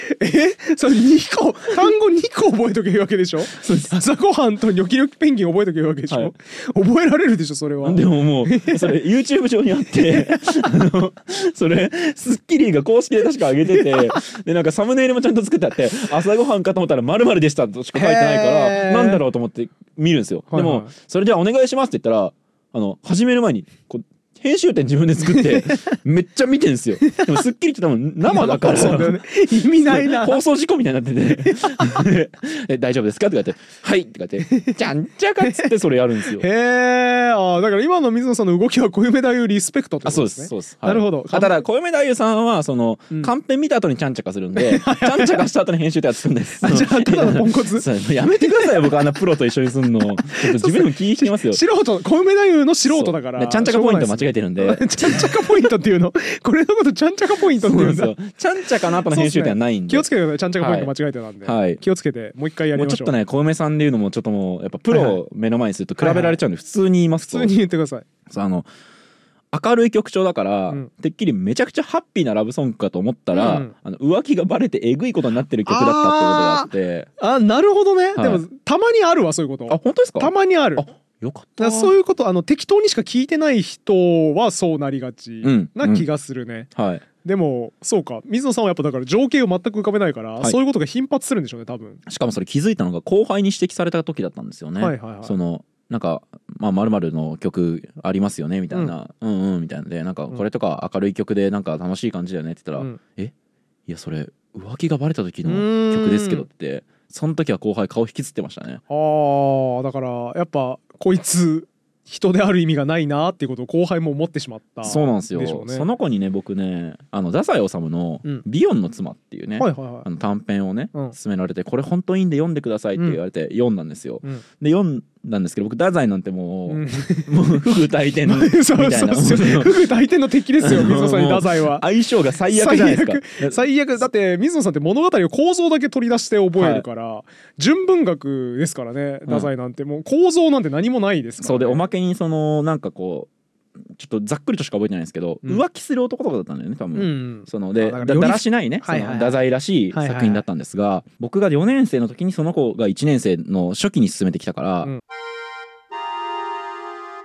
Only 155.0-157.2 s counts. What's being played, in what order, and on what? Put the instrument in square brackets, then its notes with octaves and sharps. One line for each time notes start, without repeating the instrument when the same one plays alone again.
[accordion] A#4 G5 C6
[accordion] F4 G4 G#4 [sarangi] A#5